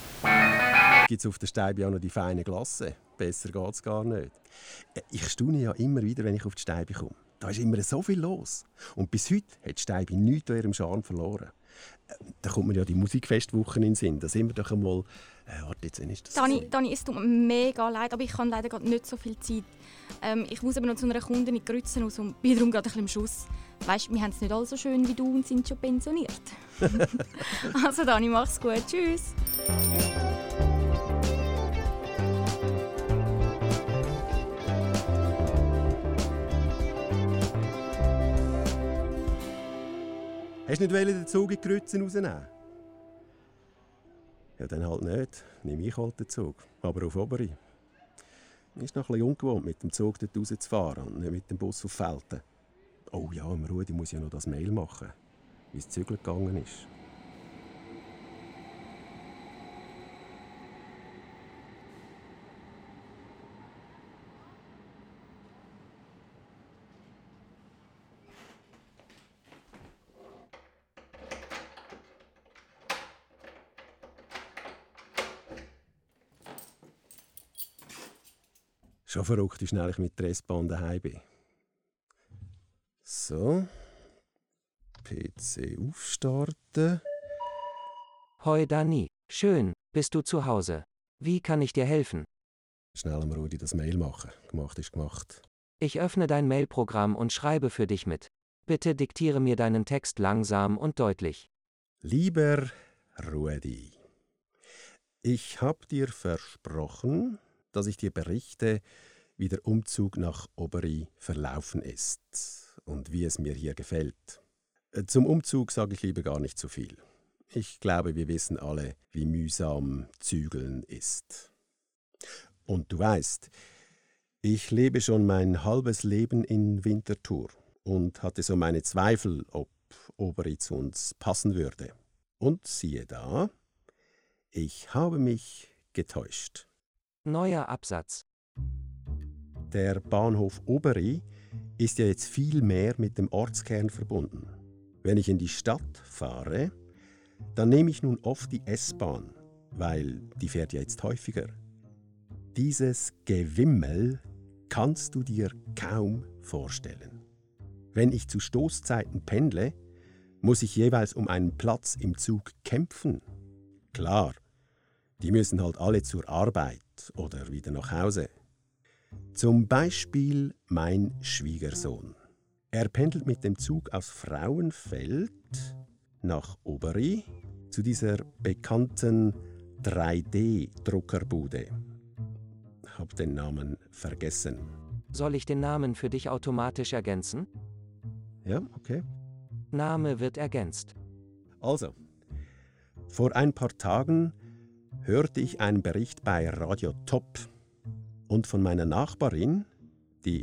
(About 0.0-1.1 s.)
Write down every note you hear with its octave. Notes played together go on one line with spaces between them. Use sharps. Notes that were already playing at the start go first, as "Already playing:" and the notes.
D2 A2 G3 F#5
D#5
B3
C2 G3 G5 G#5
D3 G4 B4 C#5 F#5 A5